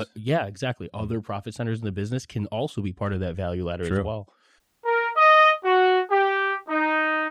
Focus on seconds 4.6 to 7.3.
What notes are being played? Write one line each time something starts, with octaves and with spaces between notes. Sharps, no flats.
A#4
D#5
F#4
G4
D#4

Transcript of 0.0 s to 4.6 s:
Uh, yeah, exactly. Other profit centers in the business can also be part of that value ladder True. as well.